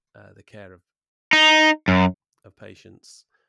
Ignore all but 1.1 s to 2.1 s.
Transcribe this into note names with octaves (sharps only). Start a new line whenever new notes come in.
D#4
F#2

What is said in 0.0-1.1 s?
uh, the care of,